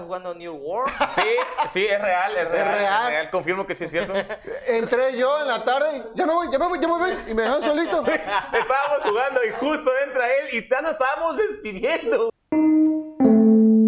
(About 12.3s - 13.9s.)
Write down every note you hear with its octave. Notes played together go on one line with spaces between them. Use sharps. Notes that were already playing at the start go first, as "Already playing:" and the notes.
D#4
C4
A3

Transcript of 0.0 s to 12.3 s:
jugando New World. Sí, sí, es real, es real, es real. real. Confirmo que sí es cierto. Entré yo en la tarde y ya me voy, ya me voy, ya me voy. Y me dejan solito. Estábamos jugando y justo entra él y ya nos estábamos despidiendo,